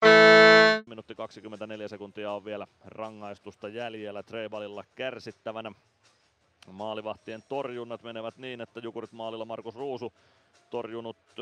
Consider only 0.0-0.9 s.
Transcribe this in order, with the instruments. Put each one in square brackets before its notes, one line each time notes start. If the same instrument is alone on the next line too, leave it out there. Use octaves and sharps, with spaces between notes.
[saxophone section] E3 A3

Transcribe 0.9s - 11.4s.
Minuutti 24 sekuntia on vielä rangaistusta jäljellä Treibalilla kärsittävänä. Maalivahtien torjunnat menevät niin, että Jukurit maalilla Markus Ruusu torjunut